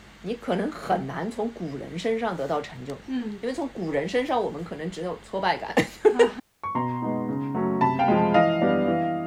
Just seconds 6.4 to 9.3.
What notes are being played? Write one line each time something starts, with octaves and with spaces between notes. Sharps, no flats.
C#6
B2 A#5 C6
G#3 B3 D#4
C#3
F#3 A3 C#4
C3 A5 B5
F5 G5
F3 G#3
E3 D#5 F5
G3 B3 D4
E3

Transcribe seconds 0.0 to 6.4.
你可能很难从古人身上得到成就，嗯，因为从古人身上我们可能只有挫败感，